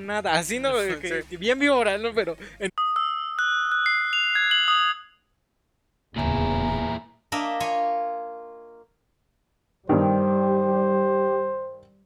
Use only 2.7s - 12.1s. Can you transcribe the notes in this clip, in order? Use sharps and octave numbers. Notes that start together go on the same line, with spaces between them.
D#6
E6
F#6
F#6
C7
F7
G#6
F#7
D#6
D1 E2 A#2 C#3 E4 G#5 A#5
A#3 D4 A#4 D#5 E5
F4 C#5 G#5
G2 D#3 G3 G4 C5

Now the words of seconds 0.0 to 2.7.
nada. Así no, que, Sí. bien víbora, ¿no? Pero en